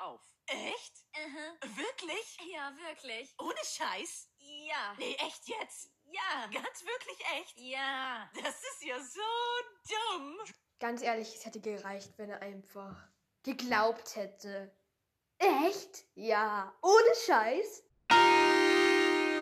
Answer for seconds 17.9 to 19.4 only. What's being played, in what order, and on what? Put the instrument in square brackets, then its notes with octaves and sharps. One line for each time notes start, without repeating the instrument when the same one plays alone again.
[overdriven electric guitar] D#4 [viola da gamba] F4 G4 [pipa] A#4